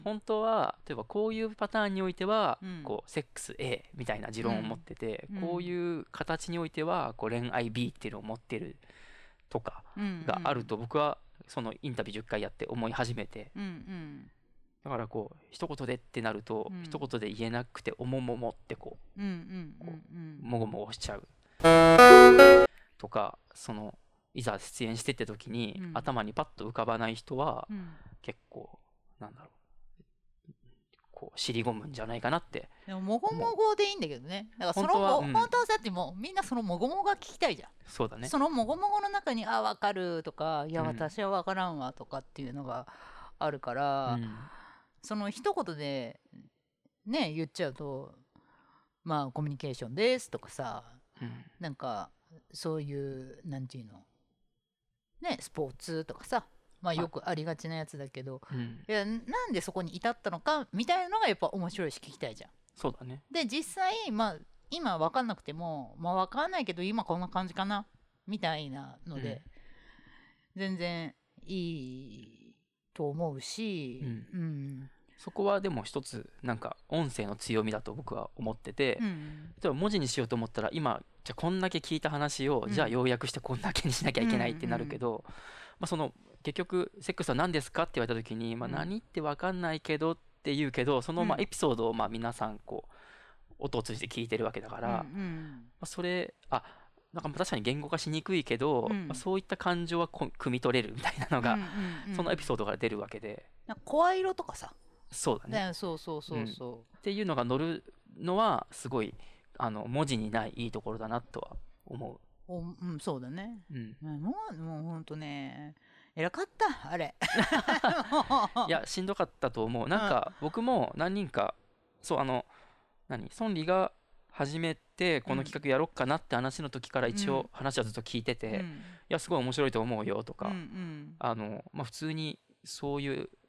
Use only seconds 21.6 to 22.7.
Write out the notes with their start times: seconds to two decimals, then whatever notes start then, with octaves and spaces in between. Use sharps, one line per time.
21.64 E3
21.98 B3
22.10 F#4 A4
22.39 C#4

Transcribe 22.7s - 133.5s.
とかそのいざ出演してって時にうん。頭にパッと浮かばない人はうんうん。結構なんだろうこう尻込むんじゃないかなって。でももごもごでいいんだけどね。だからその本当はうん。も本当はだってもうみんなそのもごもごが聞きたいじゃん、そうだね。そのもごもごの中に「あ分かる」とか「いやうん私は分からんわ」とかっていうのがあるから、うん。その一言でね言っちゃうとまあコミュニケーションですとかさうん。なんかそういうなんていうの？ねスポーツとかさまあよくありがちなやつだけどうん。いやなんでそこに至ったのかみたいなのがやっぱ面白いし聞きたいじゃん。そうだね。で実際まあ今分かんなくてもまあ分かんないけど今こんな感じかなみたいなので、全然いいと思うし、うん。うん。そこはでも一つなんか音声の強みだと僕は思ってて、うん。例えば文字にしようと思ったら今じゃあこんだけ聞いた話を、うん。じゃあ要約してこんだけにしなきゃいけないってなるけど、まあ、その結局セックスは何ですかって言われた時に、まあ、うん。何って分かんないけどって言うけどそのまあうん。エピソードをまあ皆さんこう音を通じて聞いてるわけだから、まうんあ、それあなんか確かに言語化しにくいけど、うん。まあ、そういった感情はこ汲み取れるみたいなのが、うんうんうんそのエピソードから出るわけで。なんか声色とかさ、そうだね。ね、そうそうそうそっていうのが乗るのはすごいあの文字にないいいところだなとは思う、おうん、そうだね。う。うん。うんもうもうほんとね偉かったあれ。いや、しんどかったと思う。なんか、僕も何人か、そう、あの、何、孫理が始めて、この企画やろっかなって話の時から一応話はずっと聞いてて、いうん。や、すごい面白いと思うよとか、うんうん。あの、まあ、普通にそういう、